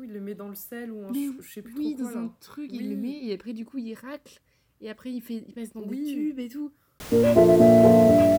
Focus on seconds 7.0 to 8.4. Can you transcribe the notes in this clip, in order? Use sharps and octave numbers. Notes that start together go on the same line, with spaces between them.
A#2 A#4
D5
F3 A#3 F4 A4 E5
E5
A#2 E5
F3 A#3 F4 A4
G2